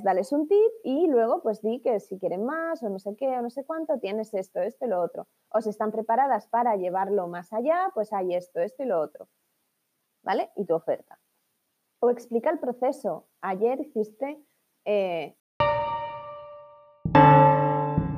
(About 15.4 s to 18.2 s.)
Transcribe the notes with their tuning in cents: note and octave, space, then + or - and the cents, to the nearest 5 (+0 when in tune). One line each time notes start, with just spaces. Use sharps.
D5 +0 A#5 -15
D3 +0 C#4 -40 A5 -15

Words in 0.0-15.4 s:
dales un tip y luego pues di que si quieren más o no sé qué o no sé cuánto, tienes esto, esto y lo otro. O si están preparadas para llevarlo más allá, pues hay esto, esto y lo otro. ¿Vale? Y tu oferta. O explica el proceso. Ayer hiciste eh,